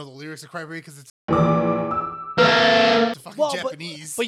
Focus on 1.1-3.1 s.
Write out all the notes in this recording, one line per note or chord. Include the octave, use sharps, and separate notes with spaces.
A#1 E3 D6
E6
A#3 A4 B4